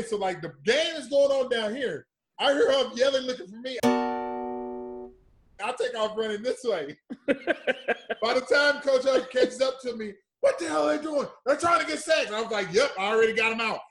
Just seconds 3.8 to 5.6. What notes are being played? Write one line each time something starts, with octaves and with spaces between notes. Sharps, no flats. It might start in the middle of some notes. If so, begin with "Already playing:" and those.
B3 F#4 A#4 D5 A5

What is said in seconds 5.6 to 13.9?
I take off running this way. By the time Coach Huff catches up to me, what the hell are they doing? They're trying to get sacks. I was like, yep, I already got them out.